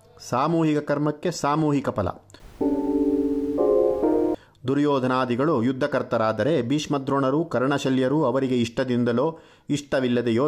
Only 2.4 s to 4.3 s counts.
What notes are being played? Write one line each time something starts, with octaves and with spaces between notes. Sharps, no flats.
C#4 D4 G4 A4
F4 F#4 G#4 C5 D5
D#4 F4 A#4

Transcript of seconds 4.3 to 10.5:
ದುರ್ಯೋಧನಾದಿಗಳು ಯುದ್ಧಕರ್ತರಾದರೆ ಭೀಷ್ಮದ್ರೋಣರು, ಕರ್ಣಶಲ್ಯರು ಅವರಿಗೆ ಇಷ್ಟದಿಂದಲೋ ಇಷ್ಟವಿಲ್ಲದೆಯೋ